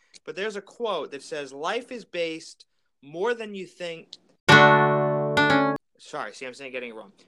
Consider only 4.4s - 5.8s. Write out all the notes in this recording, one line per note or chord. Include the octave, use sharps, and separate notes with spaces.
D3 A3 D4 F#4
D4
C#4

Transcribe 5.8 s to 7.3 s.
Sorry, see, I'm saying getting it wrong.